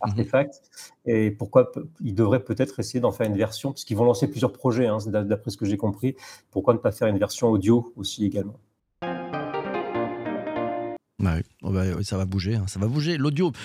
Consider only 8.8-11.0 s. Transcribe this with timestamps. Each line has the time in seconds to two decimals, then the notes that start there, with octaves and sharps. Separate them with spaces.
9.02 F3 C4 F5 G#5
9.33 D3 D#5 G5
9.54 G4 A#4
9.65 G3 C4
9.74 F4 G#4
9.95 A#2 D4 F4
10.25 G3 A#3 D#4
10.47 D#4
10.56 A#2 D4 F4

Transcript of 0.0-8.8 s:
Artefact. Et pourquoi ils devraient peut-être essayer d'en faire une version, parce qu'ils vont lancer plusieurs projets, hein, d'après ce que j'ai compris. Pourquoi ne pas faire une version audio aussi également?